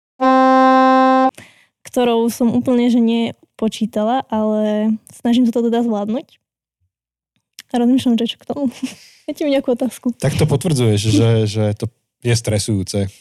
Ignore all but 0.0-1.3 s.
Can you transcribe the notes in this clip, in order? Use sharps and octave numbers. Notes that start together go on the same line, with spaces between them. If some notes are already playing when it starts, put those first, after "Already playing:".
C4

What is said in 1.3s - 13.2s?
ktorou som úplne že nepočítala, ale snažím sa to teda zvládnuť. A rozmýšľam, že čo k tomu. Dajte mi nejakú otázku. Tak to potvrdzuješ, že, že to je stresujúce.